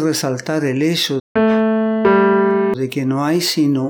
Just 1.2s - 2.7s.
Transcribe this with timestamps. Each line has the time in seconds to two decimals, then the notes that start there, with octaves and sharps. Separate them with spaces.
1.35 A3
2.05 G3